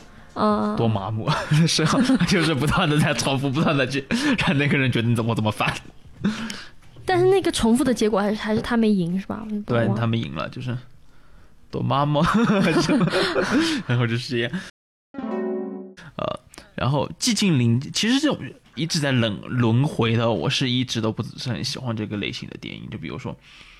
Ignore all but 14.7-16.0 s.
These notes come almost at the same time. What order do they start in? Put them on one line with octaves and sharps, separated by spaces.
C#4 C4 A3 G3 F#4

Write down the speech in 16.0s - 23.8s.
呃，然后寂静岭其实这种一直在轮轮回的，我是一直都不是很喜欢这个类型的电影，就比如说